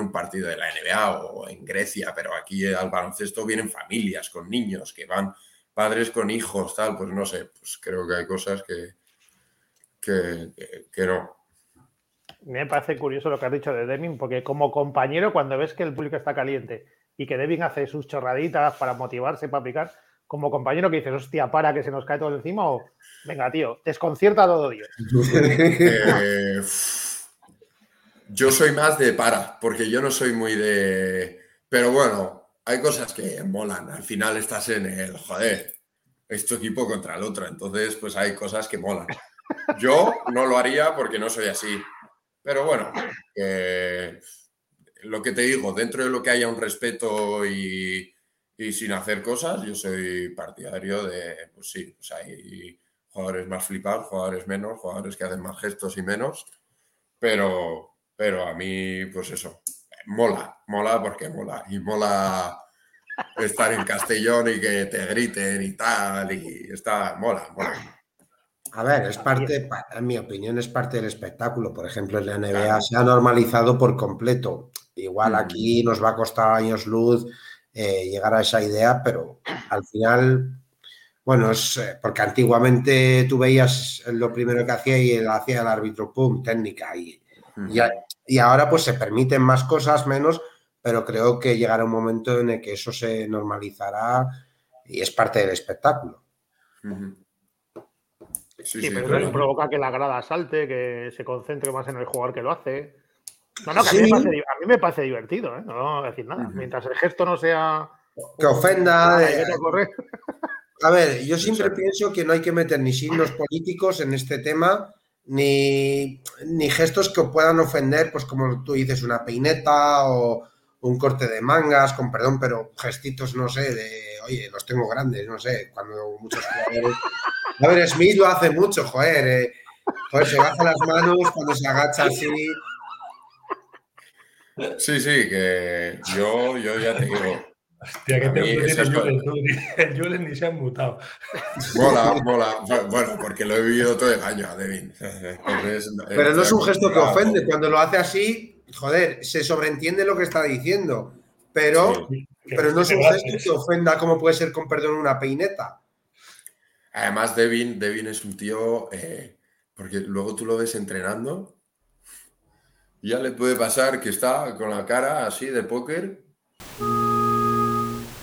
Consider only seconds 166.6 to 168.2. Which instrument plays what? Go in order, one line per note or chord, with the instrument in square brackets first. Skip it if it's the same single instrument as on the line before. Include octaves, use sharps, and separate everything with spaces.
[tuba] A#2 [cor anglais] G#4